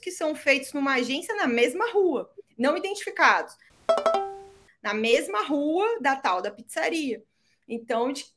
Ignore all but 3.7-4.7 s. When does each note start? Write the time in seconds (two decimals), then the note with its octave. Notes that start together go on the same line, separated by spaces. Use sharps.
3.89 E5
3.97 D5
4.06 E5
4.14 G4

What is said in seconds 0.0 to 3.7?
que são feitos numa agência na mesma rua, não identificados,